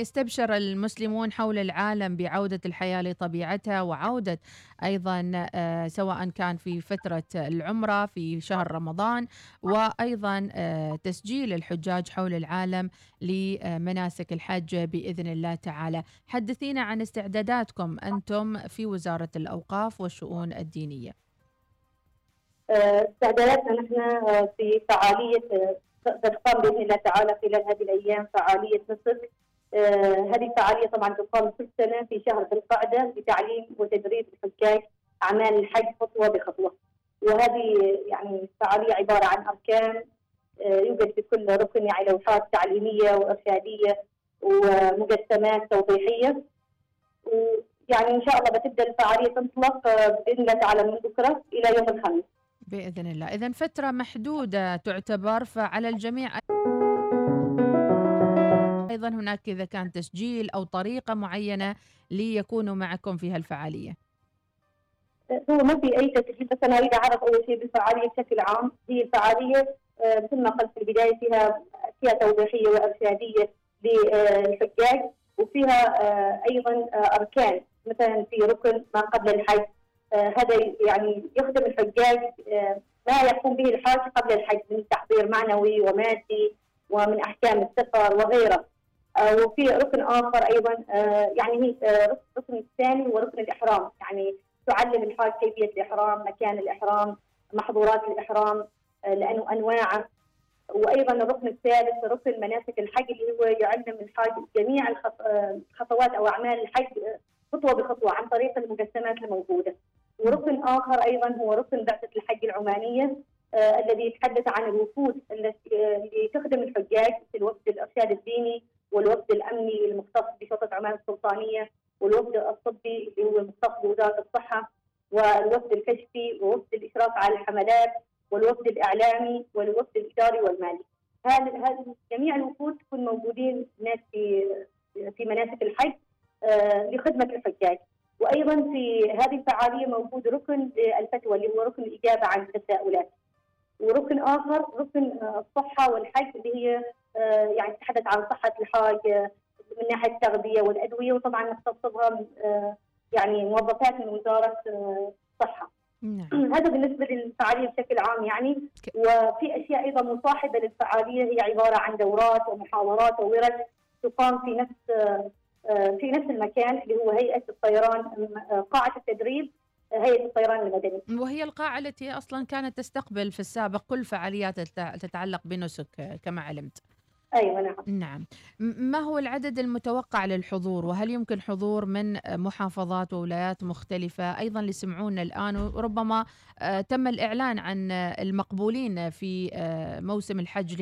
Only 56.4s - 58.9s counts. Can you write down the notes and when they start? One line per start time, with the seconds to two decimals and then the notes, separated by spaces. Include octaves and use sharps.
56.49 G#4
56.65 B3
56.81 G#4
56.96 G#4
57.11 B3
57.27 C#3
57.43 C#3
57.58 B3
57.74 E4
57.89 F#3
58.05 E4
58.21 F#3
58.36 E4
58.51 F#3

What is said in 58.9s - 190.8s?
أيضا هناك إذا كان تسجيل أو طريقة معينة ليكونوا معكم في هالفعالية. هو ما في أي تسجيل بس أنا أريد أعرف أول شيء بالفعالية بشكل عام. هي الفعالية مثل ما قلت في البداية فيها أشياء توضيحية وإرشادية للحجاج وفيها أيضا أركان. مثلا في ركن ما قبل الحج هذا يعني يخدم الحجاج ما يقوم به الحاج قبل الحج من تحضير معنوي ومادي ومن أحكام السفر وغيره. آه وفي ركن آخر أيضا آه يعني الركن آه الثاني هو ركن الإحرام، يعني تعلم الحاج كيفية الإحرام، مكان الإحرام، محظورات الإحرام لأنه أنواعه. وأيضا الركن الثالث ركن مناسك الحج اللي هو يعلم الحاج جميع الخطوات أو أعمال الحج خطوة بخطوة عن طريق المجسمات الموجودة. وركن آخر أيضا هو ركن بعثة الحج العمانية آه الذي يتحدث عن الوفود التي آه تخدم الحجاج في الوفد الأرشاد الديني والوفد الأمني المختص بشرطة عمان السلطانية والوفد الطبي اللي هو المختص بوزارة الصحة والوفد الكشفي ووفد الإشراف على الحملات والوفد الإعلامي والوفد الإداري والمالي. هذه جميع الوفود تكون موجودين هناك في في مناسك الحج آه لخدمة الحجاج. وأيضا في هذه الفعالية موجود ركن الفتوى اللي هو ركن الإجابة عن التساؤلات. وركن آخر ركن الصحة والحج اللي هي يعني تتحدث عن صحة الحاج من ناحية التغذية والأدوية وطبعا نختصها يعني موظفات من وزارة الصحة. نعم. هذا بالنسبة للفعالية بشكل عام يعني وفي أشياء أيضا مصاحبة للفعالية هي عبارة عن دورات ومحاضرات وورش تقام في نفس في نفس المكان اللي هو هيئة الطيران قاعة التدريب هيئة الطيران المدني. وهي القاعة التي أصلا كانت تستقبل في السابق كل فعاليات تتعلق بنسك كما علمت. أيوه نعم. نعم. ما هو العدد المتوقع للحضور؟ وهل يمكن حضور من محافظات وولايات مختلفة؟ أيضا اللي سمعونا الآن وربما آه، تم الإعلان عن المقبولين في آه، موسم الحج